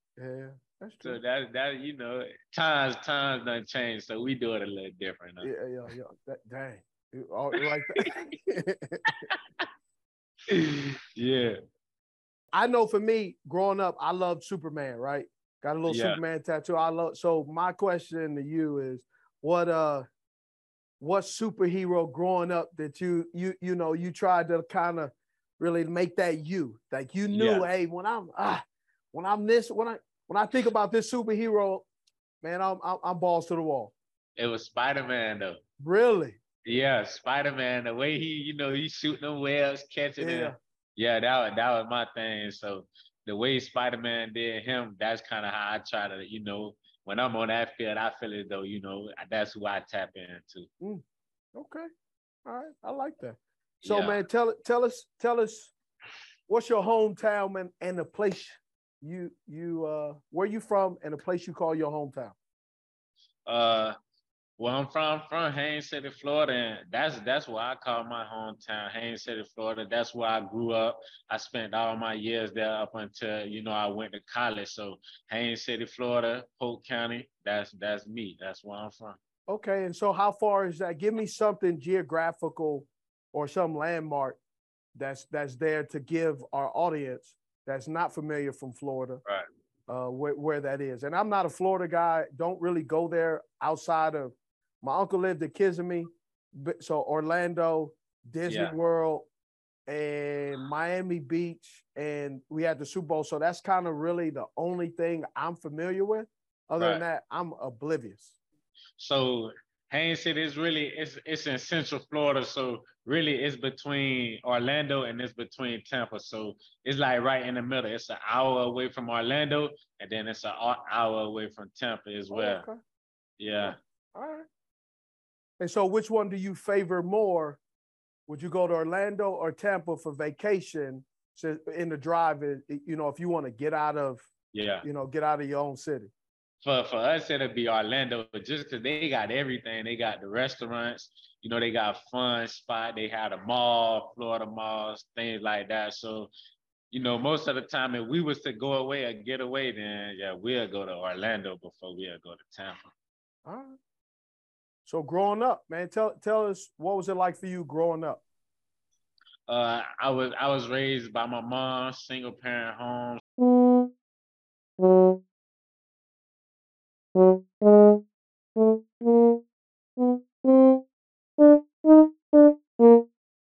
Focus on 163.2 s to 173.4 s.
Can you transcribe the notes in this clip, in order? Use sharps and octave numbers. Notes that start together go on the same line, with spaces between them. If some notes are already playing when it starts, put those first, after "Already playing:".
B3
F#3
F#3
G#3
A3
A#3
B3
C4
D4
D#4
D4
A#3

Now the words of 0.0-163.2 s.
Yeah, that's true. So that that you know, times times done changed, so we do it a little different. Now. Yeah, yeah, yeah. That, dang. You- all right there. yeah. I know for me, growing up, I loved Superman, right? Got a little Yeah. Superman tattoo. I love so my question to you is what uh what superhero growing up that you you you know you tried to kind of really make that you like you knew Yeah. hey when I'm ah when I'm this when I when I think about this superhero man I'm I'm, I'm balls to the wall It was Spider Man though. really Yeah, Spider Man. The way he, you know, he's shooting them webs, catching Yeah. them. Yeah, that was that was my thing. So the way Spider Man did him, that's kind of how I try to, you know, when I'm on that field, I feel it though, you know, that's who I tap into. okay. All right. I like that. So Yeah. man tell tell us tell us what's your hometown man and the place you you uh where you from and the place you call your hometown? Uh, where I'm from, from Haines City, Florida, and that's that's where I call my hometown, Haines City, Florida. That's where I grew up. I spent all my years there up until you know I went to college. So Haines City, Florida, Polk County. That's that's me. That's where I'm from. okay and so how far is that give me something geographical or some landmark that's that's there to give our audience that's not familiar from Florida Right. uh where, where that is and I'm not a Florida guy don't really go there outside of my uncle lived in Kissimmee so Orlando Disney Yeah. World and Miami Beach and we had the Super Bowl so that's kind of really the only thing I'm familiar with other than that I'm oblivious So Haines City is really it's it's in Central Florida. So really it's between Orlando and it's between Tampa. So it's like right in the middle. It's an hour away from Orlando and then it's an hour away from Tampa as oh, well. Oh, okay. Yeah. All right. And so, which one do you favor more? Would you go to Orlando or Tampa for vacation? So in the drive, you know, if you want to get out of, Yeah. you know, get out of your own city. For for us it'll be Orlando just because they got everything. They got the restaurants, you know, they got fun spot, they had a mall, Florida malls, things like that. So you know, most of the time, if we was to go away or get away, then yeah, we'll go to Orlando before we'll go to Tampa. All right. So growing up, man, tell tell us what was it like for you growing up? Uh, I was I was raised by my mom, single parent home.